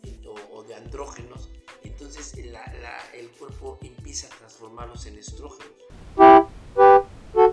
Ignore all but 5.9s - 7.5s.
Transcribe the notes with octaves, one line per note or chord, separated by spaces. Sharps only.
E4 G4
G4 B4
F#4 A4